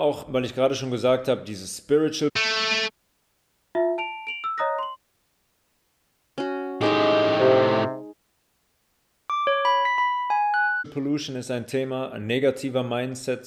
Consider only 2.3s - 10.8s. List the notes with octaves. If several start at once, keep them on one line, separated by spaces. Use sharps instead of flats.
A3
E4 F4 E5
A5 D7 F7
D7 F7 F#7
E6
C#5 D#5 A#5 D#6 F#6 A#6
C6 F#7
C#4 F#4
A2 G#3 D#4 G4 E5
C3
D6
C#5
B5
B6
B5
G#5
F#6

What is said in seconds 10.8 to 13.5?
Pollution ist ein Thema, ein negativer Mindset